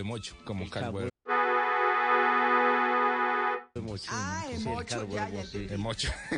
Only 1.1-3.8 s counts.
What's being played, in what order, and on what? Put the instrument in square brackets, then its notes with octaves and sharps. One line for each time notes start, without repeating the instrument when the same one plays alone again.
[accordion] B3 F#4 G#4 A4 B4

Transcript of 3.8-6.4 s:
de mocho. Ah, Sí, el el mocho, calvo ya, de ya mocho, sí.